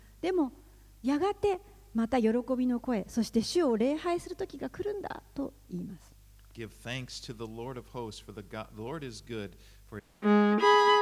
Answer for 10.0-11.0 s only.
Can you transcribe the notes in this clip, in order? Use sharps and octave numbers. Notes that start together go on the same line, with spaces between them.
G#3
G#4 B5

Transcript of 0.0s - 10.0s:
でもやがてまた喜びの声そして主を礼拝する時が来るんだと言います Give thanks to the Lord of hosts, for the, God, the Lord is good, for